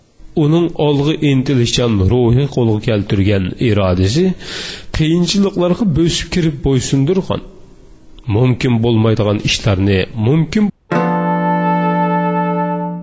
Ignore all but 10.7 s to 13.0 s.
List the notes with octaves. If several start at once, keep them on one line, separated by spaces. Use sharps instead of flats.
F3 B3 D4 A4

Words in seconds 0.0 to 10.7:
Uning olg'i intilishchan ruhi qo'lga keltirgan irodasi qiyinchiliklarga bo'sib kirib bo'ysundirgan. Mumkin bo'lmaydigan ishlarni mumkin